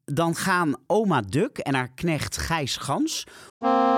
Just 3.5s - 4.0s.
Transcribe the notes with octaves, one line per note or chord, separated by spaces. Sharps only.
A#3 C4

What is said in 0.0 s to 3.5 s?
dan gaan oma Duck en haar knecht Gijs Gans